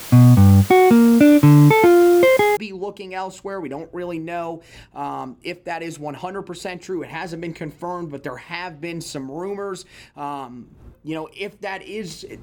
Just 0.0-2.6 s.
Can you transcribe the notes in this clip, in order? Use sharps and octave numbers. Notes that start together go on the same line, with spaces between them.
B2
G2
F#4
A#3
D4
D3
A4
F4
C5
G#4